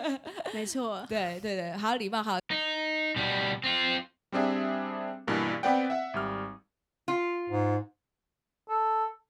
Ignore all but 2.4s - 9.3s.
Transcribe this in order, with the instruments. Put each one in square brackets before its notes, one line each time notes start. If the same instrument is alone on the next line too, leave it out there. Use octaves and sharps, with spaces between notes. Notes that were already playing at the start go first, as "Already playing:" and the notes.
[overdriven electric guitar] D#4
B2 G3
C4 F4
[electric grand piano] G3 C4 D4 G#4 E5
G2 B2 E3 A#3
B3 C4 B4 D5 F#5 G5
E5 F#5
G#1 G3 F6
[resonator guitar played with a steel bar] F4
[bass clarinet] G#2
[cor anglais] A4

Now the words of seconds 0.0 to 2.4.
没错，对对对，好礼貌好。